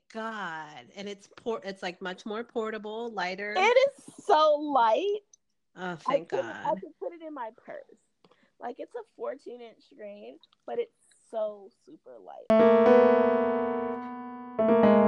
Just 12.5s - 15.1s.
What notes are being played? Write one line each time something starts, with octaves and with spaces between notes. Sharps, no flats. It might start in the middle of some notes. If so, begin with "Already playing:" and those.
Already playing: A3
A#3
B3
A3
A#3
G#3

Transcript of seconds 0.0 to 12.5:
God. And it's port it's like much more portable, lighter. It is so light. Oh, thank I could, I God. could put it in my purse. Like it's a 14 inch screen, but it's so super light.